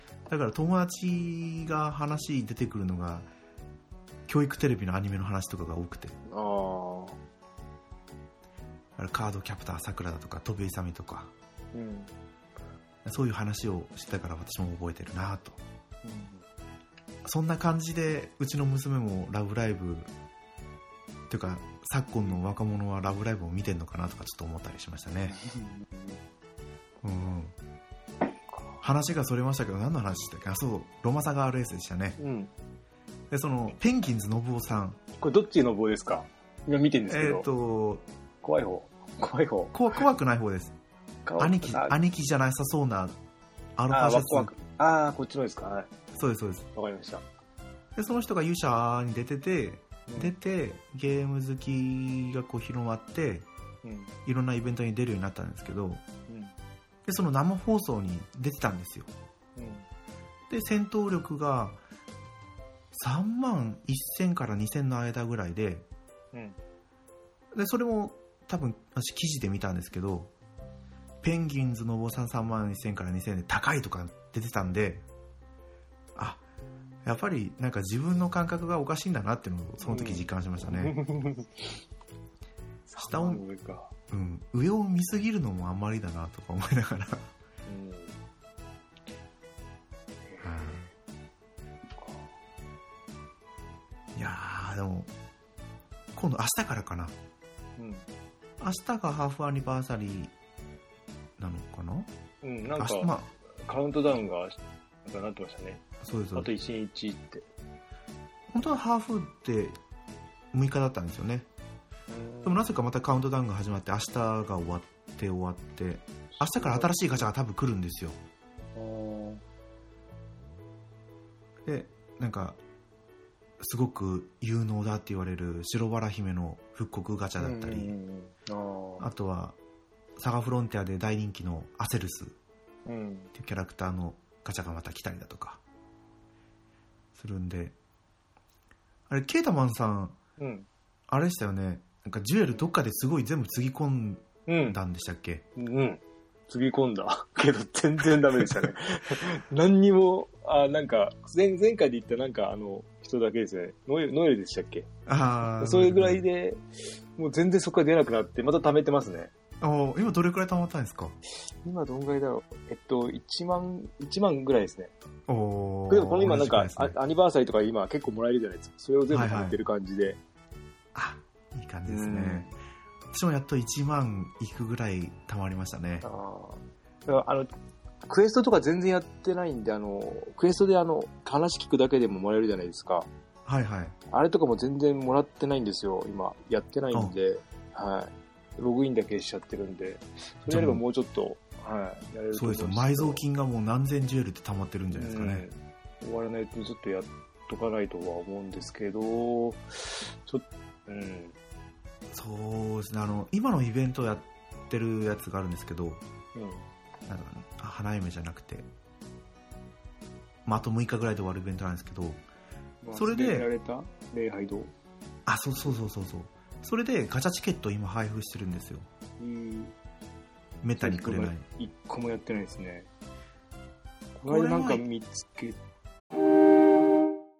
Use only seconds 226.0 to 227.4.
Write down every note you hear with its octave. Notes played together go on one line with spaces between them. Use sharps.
D#4 G4